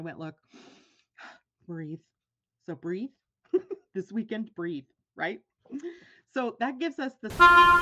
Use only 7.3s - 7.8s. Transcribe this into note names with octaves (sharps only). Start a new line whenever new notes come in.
F4
F4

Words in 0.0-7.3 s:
went, look, breathe. So breathe. this weekend, breathe, right? So that gives us the